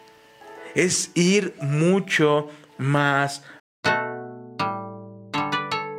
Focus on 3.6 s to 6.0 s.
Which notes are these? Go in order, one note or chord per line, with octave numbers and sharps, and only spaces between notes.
B2 A3 F#4 A4
A2 G3
D3 G3 A4 C#5
B4 D5
A4 C#5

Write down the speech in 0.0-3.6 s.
Es ir mucho más